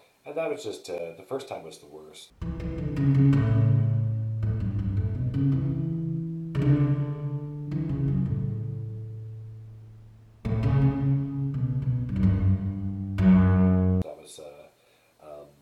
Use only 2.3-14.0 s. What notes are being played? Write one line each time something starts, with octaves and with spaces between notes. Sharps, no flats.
E3
E3
D3
C#3
C#3
A2
A2
G2
G2
A2
B2
C#3
E3
C#3
D3
E3
C#3
F#2
A2
A2
C#3
C#3
B2
B2
G2
F#2
G2
F#2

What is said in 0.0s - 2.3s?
and that was just uh, the first time was the worst.